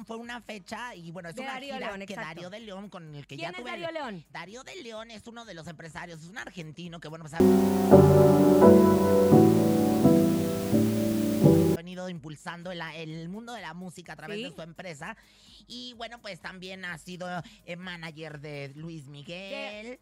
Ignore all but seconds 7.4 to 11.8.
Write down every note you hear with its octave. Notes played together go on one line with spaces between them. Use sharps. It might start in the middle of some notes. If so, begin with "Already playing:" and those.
Already playing: G2 F#3 C4 F#4
F#2 D3 G3 D4
G2 F#3 A3 E4 B4
A2 E3 G3 D4 F#4
G2 E3 B3 E4
A2 G3 D4
F#2 E3 G3